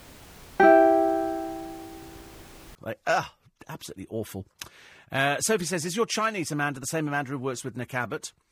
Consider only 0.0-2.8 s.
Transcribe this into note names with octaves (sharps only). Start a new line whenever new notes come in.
E4 G4